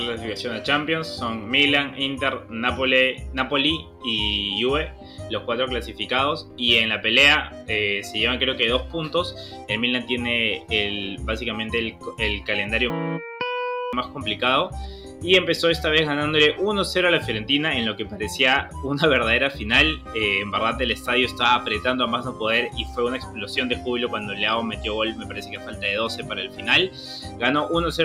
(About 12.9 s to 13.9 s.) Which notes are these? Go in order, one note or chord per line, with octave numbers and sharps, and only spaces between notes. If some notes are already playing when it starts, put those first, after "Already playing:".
Already playing: E3 C#4 E4 A#4
B4